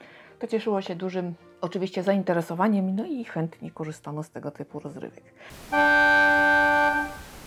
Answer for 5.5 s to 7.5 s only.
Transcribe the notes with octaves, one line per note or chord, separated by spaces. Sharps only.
D4 G5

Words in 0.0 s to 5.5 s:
To cieszyło się dużym oczywiście zainteresowaniem, no i chętnie korzystano z tego typu rozrywek.